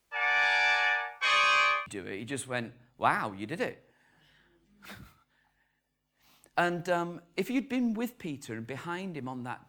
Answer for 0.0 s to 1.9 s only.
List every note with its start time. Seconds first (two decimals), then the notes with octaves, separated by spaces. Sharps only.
0.13 A#4 D5 F#5 G#5 A5 D6
1.22 G#4 C5 D5 G5 C#6 D#6